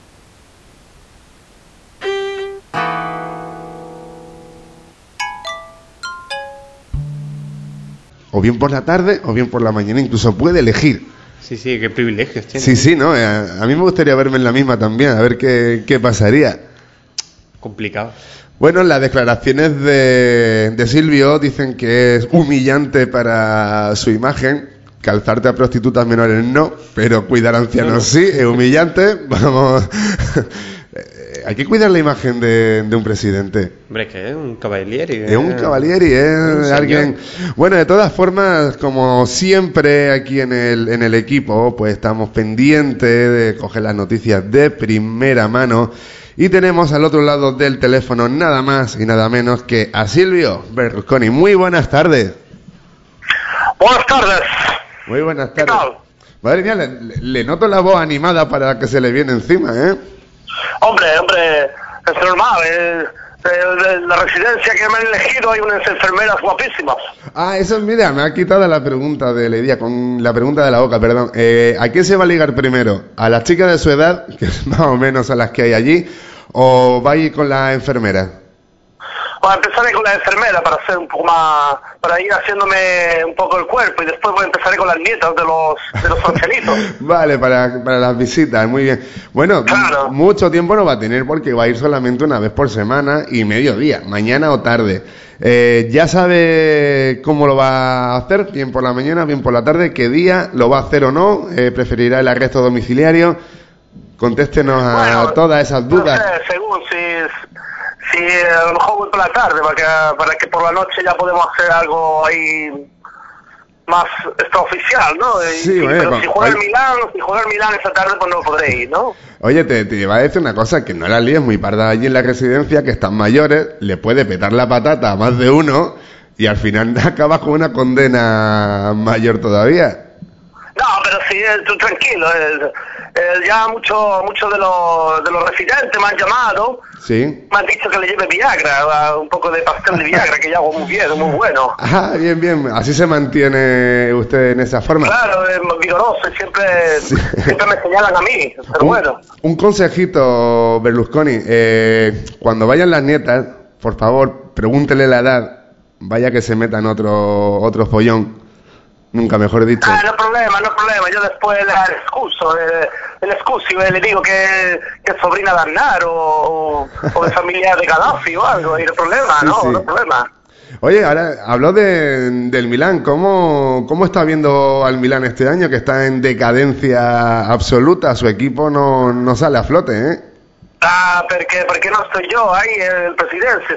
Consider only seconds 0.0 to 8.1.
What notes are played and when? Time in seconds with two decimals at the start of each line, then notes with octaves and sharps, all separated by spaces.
2.01 G4
2.74 E3 A#3 D#4 F#4 A4 B4
5.20 G#5 A5 B5 G#6 C#7
5.45 E5 D6 B6
6.03 C6 F6
6.30 C#5 G#5 G#6 F#7
6.94 D3 G#3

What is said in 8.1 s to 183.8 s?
o bien por la tarde, o bien por la mañana, incluso puede elegir. Sí, sí, qué privilegios tiene. Sí, sí, ¿no? Eh, A, a mí me gustaría verme en la misma también, a ver qué, qué pasaría. Complicado. Bueno, las declaraciones de, de Silvio dicen que es humillante para su imagen. Calzarte a prostitutas menores no, pero cuidar a ancianos sí, es humillante. Vamos. Eh, Hay que cuidar la imagen de, de un presidente. Hombre, es que es un caballero. Es un caballero, es señor. alguien. Bueno, de todas formas, como siempre aquí en el, en el equipo, pues estamos pendientes de coger las noticias de primera mano. Y tenemos al otro lado del teléfono nada más y nada menos que a Silvio Berlusconi. Muy buenas tardes. Buenas tardes. Muy buenas tardes. Madre mía, le, le- le noto la voz animada para que se le viene encima, ¿eh? Hombre, hombre, es normal. eh, la residencia que me han elegido hay unas enfermeras guapísimas. Ah, eso, mira, me ha quitado la pregunta de Ledia, con la pregunta de la boca, perdón. Eh, ¿A quién se va a ligar primero? ¿A las chicas de su edad, que es más o menos a las que hay allí, o va a ir con la enfermera? Bueno, empezaré con la enfermera para hacer un poco más, para ir haciéndome un poco el cuerpo y después voy a empezar con las nietas de los, de los ancianitos. Vale, para, para las visitas, muy bien. Bueno, m- mucho tiempo no va a tener porque va a ir solamente una vez por semana y mediodía, mañana o tarde. Eh, ¿Ya sabe cómo lo va a hacer? ¿Bien por la mañana, bien por la tarde? ¿Qué día? ¿Lo va a hacer o no? Eh, ¿Preferirá el arresto domiciliario? Contéstenos a todas esas No dudas. sé, según si, si eh, a lo mejor voy por la tarde para que, para que por la noche ya podemos hacer algo ahí más extraoficial, ¿no? Y- Sí, pero si juega el Milán, si juega el Milán esta tarde, pues no podré ir, ¿no? Oye, te, te iba a decir una cosa, que no la líes muy parda allí en la residencia, que están mayores, le puede petar la patata a más de uno y al final acabas con una condena mayor todavía. No, pero sí, eh, tú tranquilo. eh, eh, ya muchos muchos de los, de los residentes me han llamado, Sí. me han dicho que le lleve Viagra, un poco de pastel de Viagra, que yo hago muy bien, muy bueno. Ah, bien, bien. Así se mantiene usted en esa forma. Claro, es vigoroso siempre, siempre me señalan a mí, pero Un, bueno. un consejito, Berlusconi. eh, cuando vayan las nietas, por favor, pregúntele la edad. Vaya que se metan otro, otro follón. Nunca mejor dicho. Ah, no problema, no problema. Yo después le el excuso, eh, el excuso y le digo que, que es sobrina de Aznar o, o, de familia de Gaddafi o algo, y no problema, Sí, no, sí. no problema. Oye, ahora habló de, del Milán. ¿Cómo, ¿Cómo está viendo al Milán este año? Que está en decadencia absoluta. Su equipo no, no sale a flote, ¿eh? Ah, porque, porque no estoy yo ahí en el presidencia.